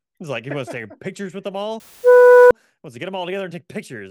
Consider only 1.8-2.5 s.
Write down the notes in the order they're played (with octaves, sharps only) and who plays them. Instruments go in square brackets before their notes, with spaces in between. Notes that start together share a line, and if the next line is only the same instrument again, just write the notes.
[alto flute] B4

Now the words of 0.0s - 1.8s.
It's like he wants to take pictures with them all?